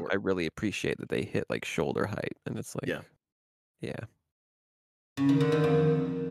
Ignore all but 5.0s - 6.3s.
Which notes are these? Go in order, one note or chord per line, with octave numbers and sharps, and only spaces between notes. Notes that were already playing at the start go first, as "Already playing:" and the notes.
C#3
D#3
D3
D#3
F2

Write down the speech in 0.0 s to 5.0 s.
short. I really appreciate that they hit like shoulder height, and it's like, Yeah. yeah,